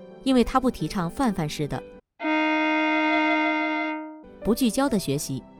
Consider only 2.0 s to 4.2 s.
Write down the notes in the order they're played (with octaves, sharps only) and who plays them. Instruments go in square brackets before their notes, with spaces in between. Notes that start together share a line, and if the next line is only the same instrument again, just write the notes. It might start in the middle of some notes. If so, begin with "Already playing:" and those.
[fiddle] D#4 F5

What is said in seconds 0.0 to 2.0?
因为它不提倡泛泛式的、